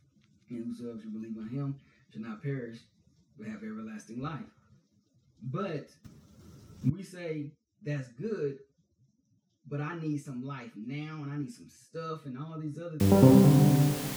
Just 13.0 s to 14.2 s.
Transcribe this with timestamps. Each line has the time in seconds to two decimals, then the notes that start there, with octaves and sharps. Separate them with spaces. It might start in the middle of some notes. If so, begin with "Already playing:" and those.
13.01 G2
13.12 G3
13.23 C3
13.33 G3
13.44 D3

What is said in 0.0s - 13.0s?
and whosoever should believe on him should not perish, but have everlasting life. But we say that's good, but I need some life now, and I need some stuff and all these other